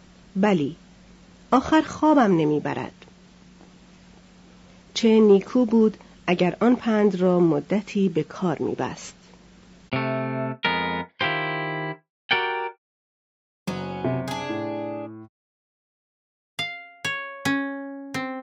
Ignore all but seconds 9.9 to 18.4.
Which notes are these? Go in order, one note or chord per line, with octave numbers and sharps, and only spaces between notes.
C3 A3
F2 G#3 B3 A#4
D#3 E4 F4 G4 C5
F#4 G4 A#4 D5 F#5 G5
F#1 F#3 B3 C#4
C3
D4 G#4
A2
F5
C#5
C#4
C4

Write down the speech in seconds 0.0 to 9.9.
بلی آخر خوابم نمی‌برد. چه نیکو بود اگر آن پند را مدتی به کار میبست.